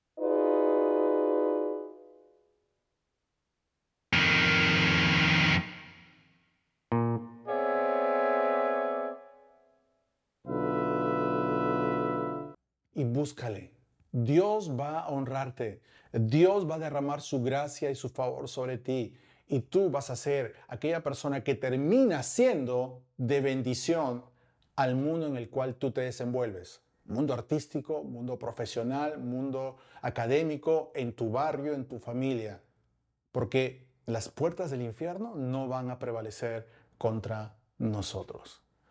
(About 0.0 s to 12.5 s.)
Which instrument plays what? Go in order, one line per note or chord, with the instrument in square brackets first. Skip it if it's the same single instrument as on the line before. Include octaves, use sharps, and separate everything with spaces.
[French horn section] D#4 F4 F#4 G#4 B4 D5
[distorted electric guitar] F2 D#3
[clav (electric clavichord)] A#2
[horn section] B3 C4 G#4 C#5 D5 E5
[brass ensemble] B1 D3 F4 B4 E5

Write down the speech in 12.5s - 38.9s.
y búscale. Dios va a honrarte. Dios va a derramar su gracia y su favor sobre ti y tú vas a ser aquella persona que termina siendo de bendición al mundo en el cual tú te desenvuelves. Mundo artístico, mundo profesional, mundo académico, en tu barrio, en tu familia. Porque las puertas del infierno no van a prevalecer contra nosotros.